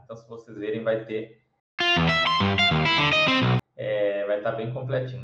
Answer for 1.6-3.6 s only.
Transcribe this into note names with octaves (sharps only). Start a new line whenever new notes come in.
F4
E2
E5
C6
G2
F5
D#2
E4
D3
D#5
C4
B1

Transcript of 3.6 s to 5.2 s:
é, vai estar bem completinho.